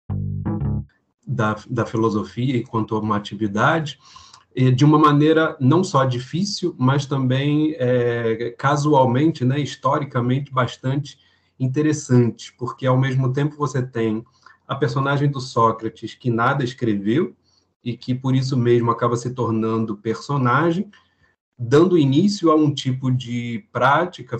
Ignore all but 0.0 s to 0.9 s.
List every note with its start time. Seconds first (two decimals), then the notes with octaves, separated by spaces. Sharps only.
0.10 G1
0.46 G#2 D#3 E3
0.61 C#2 G#2